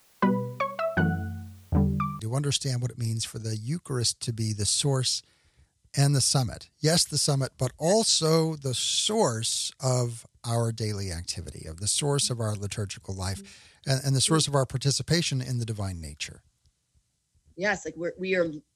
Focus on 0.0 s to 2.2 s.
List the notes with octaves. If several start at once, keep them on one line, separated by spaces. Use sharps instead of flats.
B2 G3 B4 B5
C#5 C#6
E5 E6
F#2 E3 A3 F#5 F#6
E2 D3 G3
D6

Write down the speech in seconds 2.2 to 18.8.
to understand what it means for the Eucharist to be the source and the summit. Yes, the summit, but also the source of our daily activity, of the source of our liturgical life, and, and the source of our participation in the divine nature. Yes, like we're, we are,